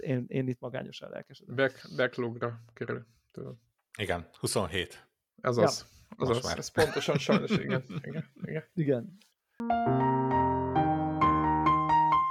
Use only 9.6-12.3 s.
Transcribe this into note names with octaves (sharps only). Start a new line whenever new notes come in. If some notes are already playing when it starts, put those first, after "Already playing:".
Already playing: A#3
F5
C3
A#5
F2 A#5
D#3 G5
D#2 C6
A#5
D#3 C6
A#5
C6